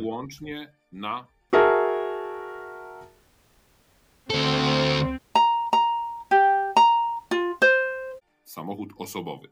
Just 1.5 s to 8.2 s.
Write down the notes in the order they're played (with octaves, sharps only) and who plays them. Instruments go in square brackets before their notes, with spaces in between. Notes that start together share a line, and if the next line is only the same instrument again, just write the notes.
[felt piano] F#4 G#4 A#4 E5 A5
[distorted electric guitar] D2 A4 [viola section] C4
[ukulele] A#5
A#5
G4
A#5
F4
C5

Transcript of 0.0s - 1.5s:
i wyłącznie na